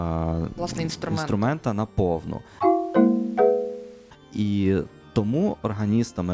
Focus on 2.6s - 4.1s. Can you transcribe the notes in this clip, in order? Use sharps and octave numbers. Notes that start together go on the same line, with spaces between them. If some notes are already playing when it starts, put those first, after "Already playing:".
E4 F#4 F5 G#5 C#6
G#3 A#3 E4 A#4 C5
G#4 B4 E5 F#5